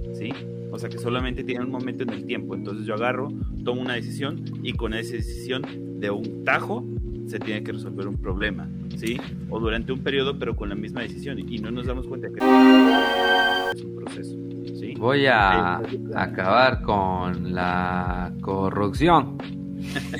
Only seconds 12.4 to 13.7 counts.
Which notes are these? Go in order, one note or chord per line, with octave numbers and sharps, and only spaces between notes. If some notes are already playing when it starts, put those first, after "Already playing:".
Already playing: C4 D#4 G4
F6
A#3 C#4 F#4 G6
G6